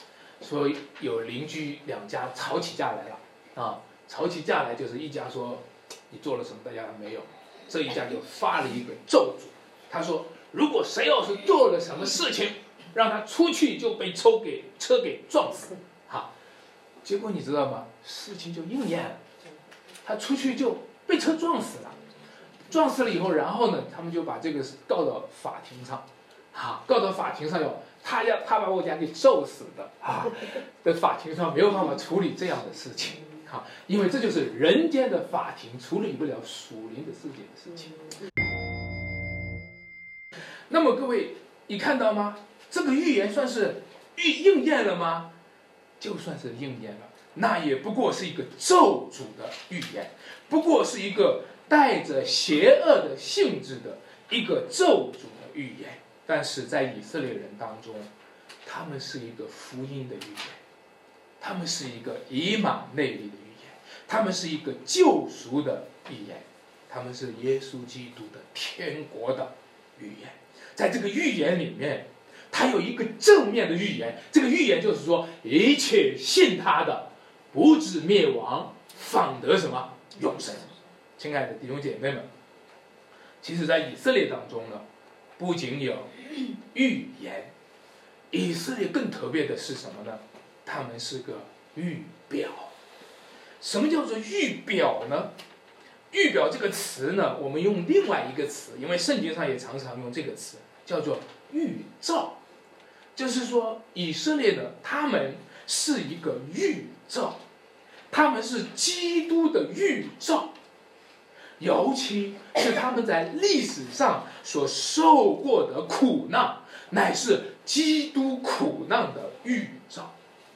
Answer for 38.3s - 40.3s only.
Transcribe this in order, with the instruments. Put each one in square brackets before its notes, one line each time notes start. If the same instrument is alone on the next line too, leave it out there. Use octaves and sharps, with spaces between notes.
[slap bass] A#1 F#2 A#2 [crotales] C7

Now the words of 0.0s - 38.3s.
说有邻居两家吵起架来了，啊，吵起架来就是一家说你做了什么，大家没有，这一家就发了一个咒诅，他说如果谁要是做了什么事情，让他出去就被车给车给撞死，哈，结果你知道吗？事情就应验了，他出去就被车撞死了，撞死了以后，然后呢，他们就把这个告到法庭上。好，告到法庭上要他要他把我家给揍死的啊，在法庭上没有办法处理这样的事情，好，因为这就是人间的法庭处理不了属灵的世界的事情。